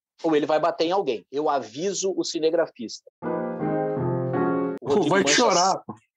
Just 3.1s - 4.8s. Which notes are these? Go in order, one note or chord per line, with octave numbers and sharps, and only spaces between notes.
F3 A#3 D#4 G4 B4
D#3 G#3 C4 D#4
F2 C3 F3
F3 G#3 C#4 F#4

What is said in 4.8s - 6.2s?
O vai Mancha... chorar.